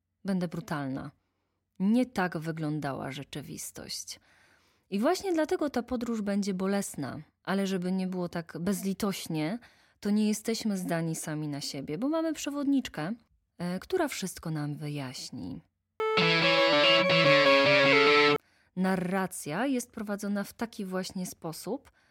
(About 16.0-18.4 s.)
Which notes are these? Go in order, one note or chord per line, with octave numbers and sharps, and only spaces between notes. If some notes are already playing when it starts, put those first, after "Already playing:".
Already playing: A4
F#3
E3
E3 C#5
C#5
D3 D5
E3 C#5
C#5
E3
D3 C#5
C#3 C#5
C#3 D5
C#5
C#3
A4
D3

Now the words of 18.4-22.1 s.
narracja jest prowadzona w taki właśnie sposób,